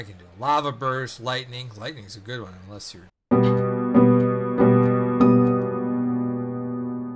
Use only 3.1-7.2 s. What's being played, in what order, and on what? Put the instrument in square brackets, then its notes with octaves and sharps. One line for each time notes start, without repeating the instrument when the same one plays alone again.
[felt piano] B2 G3 B3
B2 G3 B3
B2 G3 B3
B2 G3 B3 D#6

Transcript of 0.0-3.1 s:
can do lava burst, lightning. Lightning's a good one unless you're